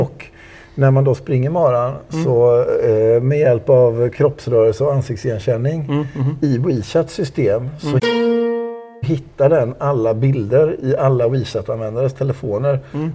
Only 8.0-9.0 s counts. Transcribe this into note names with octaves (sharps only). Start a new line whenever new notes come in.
A#3 A#4